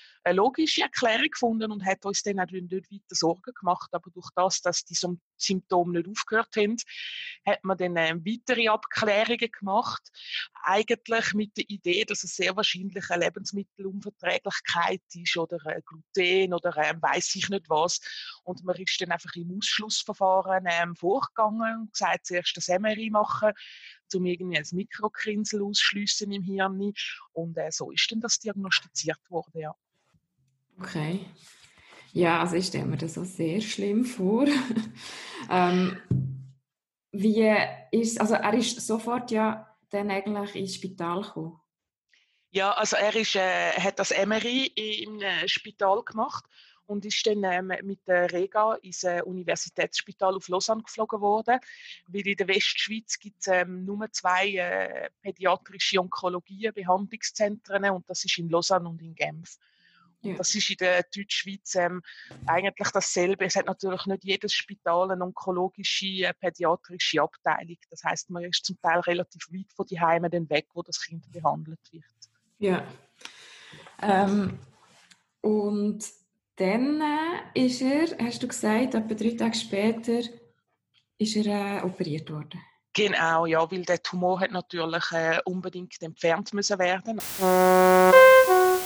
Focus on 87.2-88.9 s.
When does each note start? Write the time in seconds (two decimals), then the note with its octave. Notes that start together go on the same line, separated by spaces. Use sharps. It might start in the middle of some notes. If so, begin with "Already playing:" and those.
87.41 F#3
88.13 C5
88.49 F#4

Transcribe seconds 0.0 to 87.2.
eine logische Erklärung gefunden und hat uns dann auch nicht weiter Sorgen gemacht. Aber durch das, dass die Symptome nicht aufgehört haben, hat man dann äh, weitere Abklärungen gemacht. Eigentlich mit der Idee, dass es sehr wahrscheinlich eine Lebensmittelunverträglichkeit ist oder ein Gluten oder ähm, weiß ich nicht was. Und man ist dann einfach im Ausschlussverfahren ähm, vorgegangen und gesagt, zuerst das MRI machen, um irgendwie ein Mikrokrinsel ausschliessen im Hirn. Und äh, so ist dann das diagnostiziert worden, ja. Okay. Ja, also ich stelle mir das so sehr schlimm vor. ähm, wie ist, also er ist sofort ja dann eigentlich ins Spital gekommen? Ja, also er ist, äh, hat das MRI im äh, Spital gemacht und ist dann ähm, mit der Rega ins äh, Universitätsspital auf Lausanne geflogen worden, weil in der Westschweiz gibt es ähm, nur zwei äh, pädiatrische Onkologie, Behandlungszentren und das ist in Lausanne und in Genf. Ja. Das ist in der Deutschschweiz ähm, eigentlich dasselbe. Es hat natürlich nicht jedes Spital eine onkologische, äh, pädiatrische Abteilung. Das heißt, man ist zum Teil relativ weit von die Heime weg, wo das Kind behandelt wird. Ja. Ähm, und dann äh, ist er, hast du gesagt, etwa drei Tage später ist er äh, operiert worden. Genau, ja, weil der Tumor hat natürlich äh, unbedingt entfernt müssen werden.